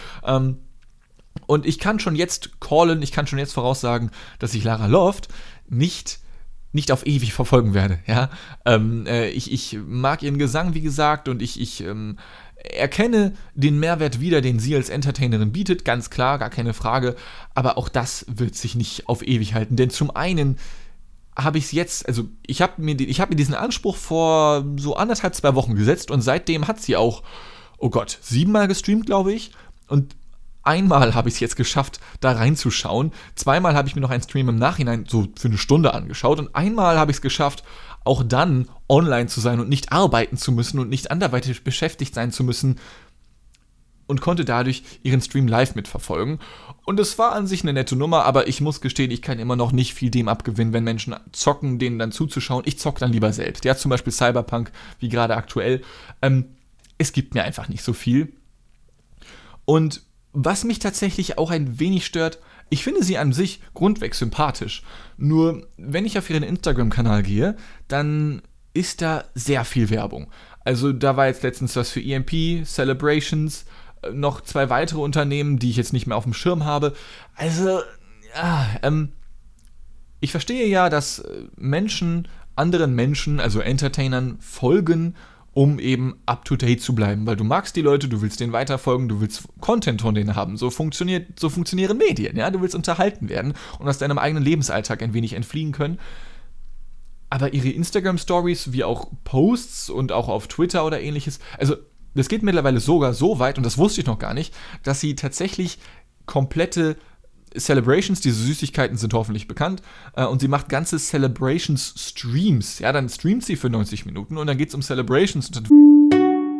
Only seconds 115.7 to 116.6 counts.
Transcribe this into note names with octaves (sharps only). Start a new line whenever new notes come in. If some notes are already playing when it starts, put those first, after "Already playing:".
Already playing: D4
F#4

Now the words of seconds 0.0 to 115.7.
Ähm, Und ich kann schon jetzt callen, ich kann schon jetzt voraussagen, dass ich Lara Loft nicht nicht auf ewig verfolgen werde. Ja, ähm, äh, ich, ich mag ihren Gesang, wie gesagt, und ich, ich ähm, erkenne den Mehrwert wieder, den sie als Entertainerin bietet, ganz klar, gar keine Frage. Aber auch das wird sich nicht auf ewig halten, denn zum einen habe ich es jetzt, also ich habe mir, hab mir diesen Anspruch vor so anderthalb, zwei Wochen gesetzt und seitdem hat sie auch, oh Gott, siebenmal gestreamt, glaube ich. Und einmal habe ich es jetzt geschafft, da reinzuschauen. Zweimal habe ich mir noch einen Stream im Nachhinein so für eine Stunde angeschaut und einmal habe ich es geschafft, auch dann online zu sein und nicht arbeiten zu müssen und nicht anderweitig beschäftigt sein zu müssen und konnte dadurch ihren Stream live mitverfolgen. Und es war an sich eine nette Nummer, aber ich muss gestehen, ich kann immer noch nicht viel dem abgewinnen, wenn Menschen zocken, denen dann zuzuschauen. Ich zock dann lieber selbst. Ja, zum Beispiel Cyberpunk, wie gerade aktuell. Ähm, es gibt mir einfach nicht so viel. Und was mich tatsächlich auch ein wenig stört, ich finde sie an sich grundweg sympathisch. Nur, wenn ich auf ihren Instagram-Kanal gehe, dann ist da sehr viel Werbung. Also da war jetzt letztens was für EMP, Celebrations, äh, noch zwei weitere Unternehmen, die ich jetzt nicht mehr auf dem Schirm habe. Also, ja, ähm, ich verstehe ja, dass äh, Menschen anderen Menschen, also Entertainern, folgen um eben up to date zu bleiben, weil du magst die Leute, du willst denen weiterfolgen, du willst Content von denen haben. So funktioniert, so funktionieren Medien, ja. Du willst unterhalten werden und aus deinem eigenen Lebensalltag ein wenig entfliehen können. Aber ihre Instagram Stories, wie auch Posts und auch auf Twitter oder ähnliches, also das geht mittlerweile sogar so weit, und das wusste ich noch gar nicht, dass sie tatsächlich komplette Celebrations, diese Süßigkeiten sind hoffentlich bekannt, äh, und sie macht ganze Celebrations-Streams. Ja, dann streamt sie für 90 Minuten und dann geht es um Celebrations und dann